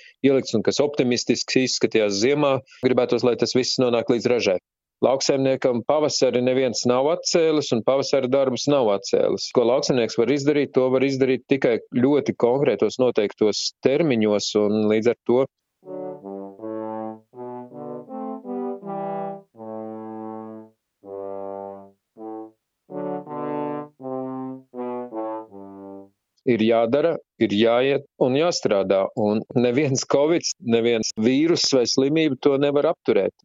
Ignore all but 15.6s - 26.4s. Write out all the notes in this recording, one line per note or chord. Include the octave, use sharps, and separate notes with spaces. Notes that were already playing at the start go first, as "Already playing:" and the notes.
D3 F#3
G2
A2
B2
B2 D3
A3 C4
G3 B3
E3 G3
A2
G2
A2
D3 F#3
B2 D3
C3
B2
A2
G2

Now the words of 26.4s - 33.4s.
ir jādara, ir jāiet un jāstrādā. Un neviens covid, neviens vīrus vai slimība to nevar apturēt.